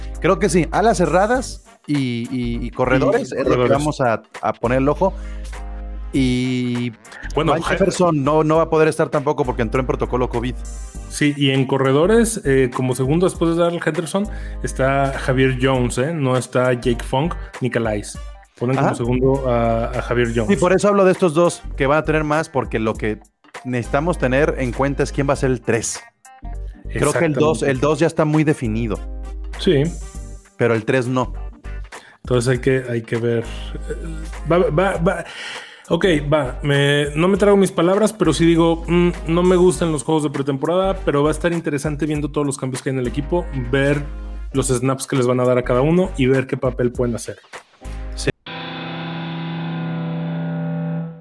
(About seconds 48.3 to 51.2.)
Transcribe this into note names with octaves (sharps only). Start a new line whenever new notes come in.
E3 C4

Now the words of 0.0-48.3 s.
Creo que sí, alas cerradas y, y- y corredores es lo que vamos a, a poner el ojo. Y Bueno, Jefferson no, no va a poder estar tampoco porque entró en protocolo COVID. sí, y en corredores, eh, como segundo después de Darrell Henderson, está Javier Jones, ¿eh? no está Jake Funk ni Calais. Ponen Ajá. como segundo a, a Javier Jones. Y por eso hablo de estos dos que van a tener más, porque lo que necesitamos tener en cuenta es quién va a ser el 3. Creo que el 2 el 2 ya está muy definido, Sí, pero el 3 no. entonces hay que, hay que ver. eh, Va, va, va. Ok, va. me- no me trago mis palabras, pero sí digo, mm, no me gustan los juegos de pretemporada, pero va a estar interesante viendo todos los cambios que hay en el equipo, ver los snaps que les van a dar a cada uno y ver qué papel pueden hacer. Sí.